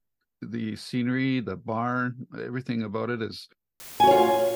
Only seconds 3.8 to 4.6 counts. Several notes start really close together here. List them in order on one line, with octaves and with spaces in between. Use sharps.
G#5 F#4 C#5 F4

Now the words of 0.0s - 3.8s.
the scenery, the barn, everything about it is